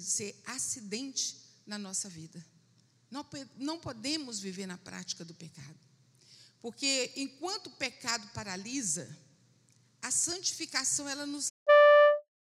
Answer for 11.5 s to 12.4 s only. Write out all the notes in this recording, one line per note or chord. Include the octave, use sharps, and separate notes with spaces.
D5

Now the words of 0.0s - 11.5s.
de ser acidente na nossa vida. Não, não podemos viver na prática do pecado. Porque enquanto o pecado paralisa, a santificação ela nos